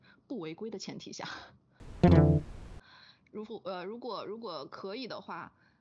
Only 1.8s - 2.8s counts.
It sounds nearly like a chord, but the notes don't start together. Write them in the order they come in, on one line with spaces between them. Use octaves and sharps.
F3 F2 E3 D3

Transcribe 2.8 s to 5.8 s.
如果呃如果如果可以的话。